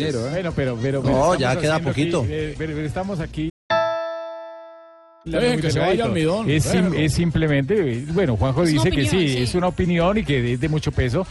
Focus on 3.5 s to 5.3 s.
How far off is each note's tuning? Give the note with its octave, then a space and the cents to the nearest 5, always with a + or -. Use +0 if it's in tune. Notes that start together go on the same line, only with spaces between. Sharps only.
E4 +0 A5 +0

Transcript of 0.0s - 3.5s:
dinero, ¿eh? Bueno, pero, pero, No, pero ya estamos queda poquito. aquí, eh, pero, pero estamos aquí.